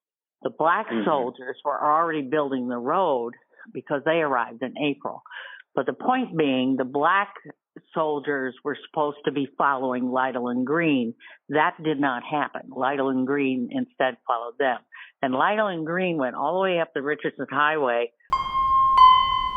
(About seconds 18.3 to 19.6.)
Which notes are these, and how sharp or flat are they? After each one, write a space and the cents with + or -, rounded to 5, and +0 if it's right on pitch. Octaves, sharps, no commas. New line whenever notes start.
C6 +30
C6 -40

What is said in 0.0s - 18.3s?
The black Mhm. soldiers were already building the road because they arrived in April. But the point being, the black soldiers were supposed to be following Lytle and Green. That did not happen. Lytle and Green instead followed them. And Lytle and Green went all the way up the Richardson Highway